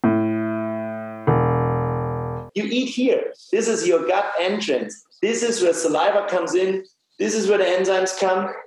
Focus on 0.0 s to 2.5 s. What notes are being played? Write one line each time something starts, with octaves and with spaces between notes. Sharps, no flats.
A2
E1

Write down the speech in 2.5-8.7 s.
You eat here. This is your gut entrance. This is where saliva comes in. This is where the enzymes come.